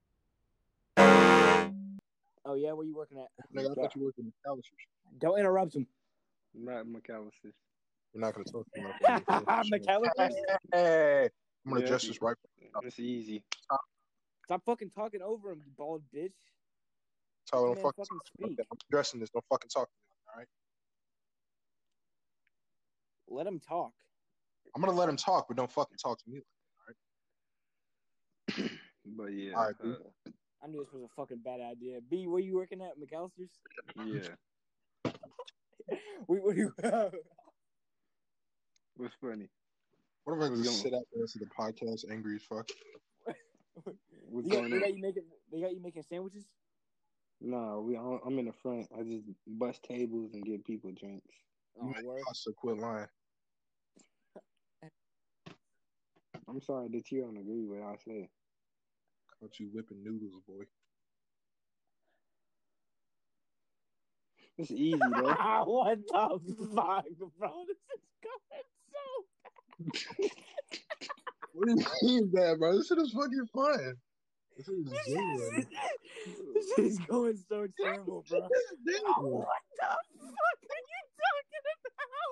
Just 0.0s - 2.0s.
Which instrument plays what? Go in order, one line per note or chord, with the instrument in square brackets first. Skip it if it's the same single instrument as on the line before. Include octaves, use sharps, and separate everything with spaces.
[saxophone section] F2 D#3 [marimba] G3 C#5 F5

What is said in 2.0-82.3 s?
Oh yeah, where you working at? Nigga, I thought you worked in the McAlister's. Don't interrupt him. Not McAlister's. We're not gonna talk to that. McAlister's. Hey, I'm gonna Yeah. adjust this right. It's easy. Stop fucking talking over him, you bald bitch. Tyler, don't fucking, fucking talk about speak. I'm addressing this. Don't fucking talk to me. All right. Let him talk. I'm gonna let him talk, but don't fucking talk to me. All right. But yeah. All right, uh, I knew this was a fucking bad idea. B, where you working at? McAlister's? yeah. we, what do you, What's funny? What if I What's just going- sit out there to the podcast angry as fuck? What's they, got, going they got on? you making they got you making sandwiches? No, we. I'm in the front. I just bust tables and give people drinks. Oh, word. I should quit lying. I'm sorry that you don't agree with what I said. Caught you whipping noodles, boy. It's easy though. what the fuck, bro? This is going so What do you mean that, bro? This shit is fucking fun. This is genuine. this is going so terrible, bro. This is genuine. Oh, what the fuck are you talking